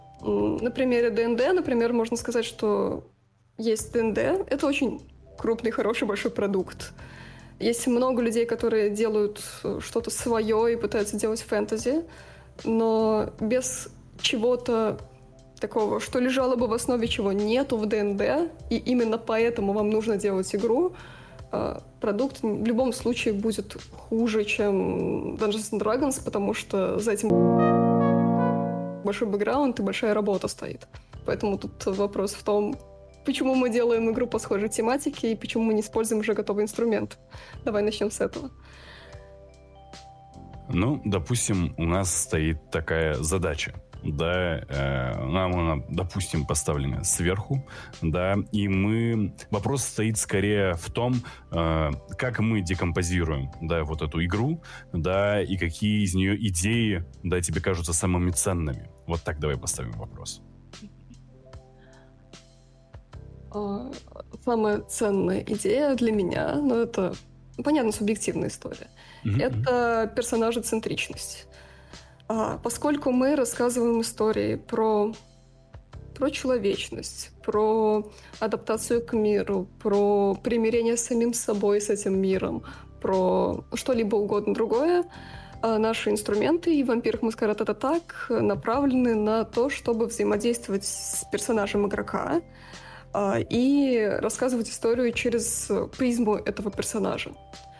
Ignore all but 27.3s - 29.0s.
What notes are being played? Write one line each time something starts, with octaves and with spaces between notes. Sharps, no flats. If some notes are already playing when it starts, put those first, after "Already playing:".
Already playing: A#2 F3 A#3 C#4
D#5
C#5
B4